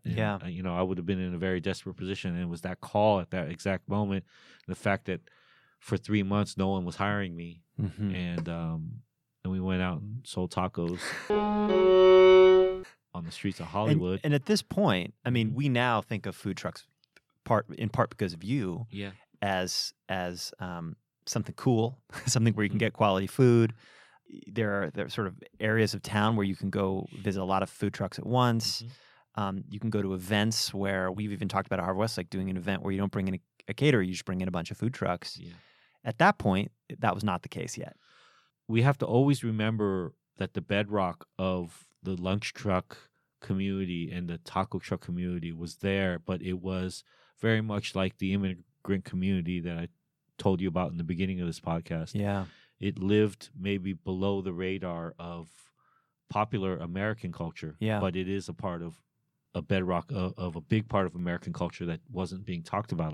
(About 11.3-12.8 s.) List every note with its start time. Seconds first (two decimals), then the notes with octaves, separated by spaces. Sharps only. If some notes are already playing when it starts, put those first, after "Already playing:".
Already playing: G#3
11.69 F#3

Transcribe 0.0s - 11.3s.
And, Yeah. uh, you know, I would have been in a very desperate position. And it was that call at that exact moment, the fact that for three months no one was hiring me, Mhm. and um, and we went out and sold tacos